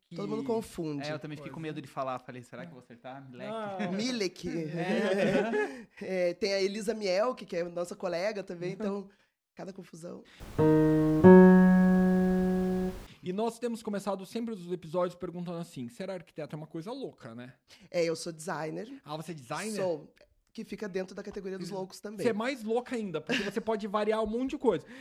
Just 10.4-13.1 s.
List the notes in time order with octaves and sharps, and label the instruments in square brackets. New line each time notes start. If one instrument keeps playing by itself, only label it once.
[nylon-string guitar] D#3
F#3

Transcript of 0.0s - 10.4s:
Todo mundo confunde. É, eu também fiquei com medo de falar. Falei, será que eu vou acertar? Milek. Ah. Milek. É. É, tem a Elisa Mielk, que é nossa colega também, então cada confusão.